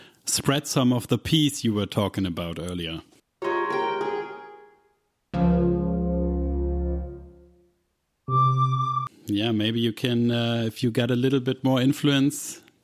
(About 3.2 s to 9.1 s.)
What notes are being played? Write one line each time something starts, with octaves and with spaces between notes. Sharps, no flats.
G#3 F4 G4 C#5 A#5
G4 A#4 G5
G#4
C#2 F3
C3 D6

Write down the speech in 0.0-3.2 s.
spread some of the peace you were talking about earlier.